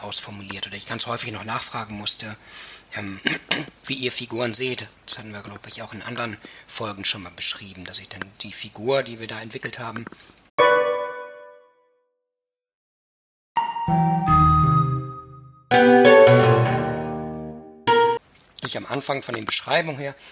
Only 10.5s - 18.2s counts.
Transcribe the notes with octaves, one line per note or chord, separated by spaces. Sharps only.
B4 D5 C#6
A#5
E3 F#3 G5
D#1 D#3 D#6
C3
B3 G4
A4 C#5
B2
G2 A#2
D#2
A#4